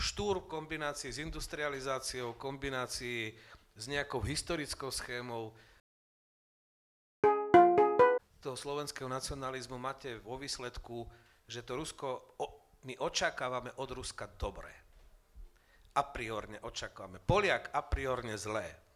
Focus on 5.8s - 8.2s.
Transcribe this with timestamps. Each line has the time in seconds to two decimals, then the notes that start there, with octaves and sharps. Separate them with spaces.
7.24 G#4
7.54 F4
7.78 G#4
7.99 B4